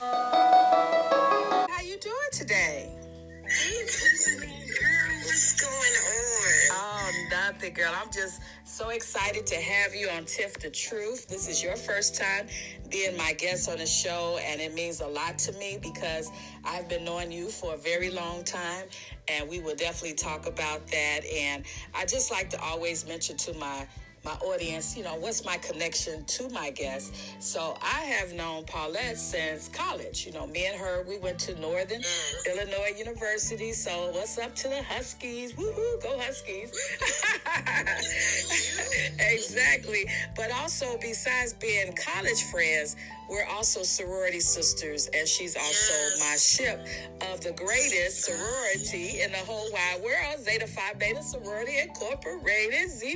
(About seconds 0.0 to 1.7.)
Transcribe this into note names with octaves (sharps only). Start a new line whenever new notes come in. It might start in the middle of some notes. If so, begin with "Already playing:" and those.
Already playing: B3
F#5
E4 F#5
F#5
E3 E5
E5
E3 C#5
G#4
C#4 F#4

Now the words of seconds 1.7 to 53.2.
How you doing today? Hey, Tiffany, girl, what's going on? Oh, nothing, girl. I'm just so excited to have you on Tiff the Truth. This is your first time being my guest on the show, and it means a lot to me because I've been knowing you for a very long time, and we will definitely talk about that. And I just like to always mention to my my audience, you know, what's my connection to my guest. So I have known Paulette since college. You know, me and her, we went to Northern mm. Illinois University. So what's up to the Huskies? Woohoo, go Huskies. exactly. But also, besides being college friends, we're also sorority sisters, and she's also my ship of the greatest sorority in the whole wide world, Zeta Phi Beta Sorority Incorporated, Z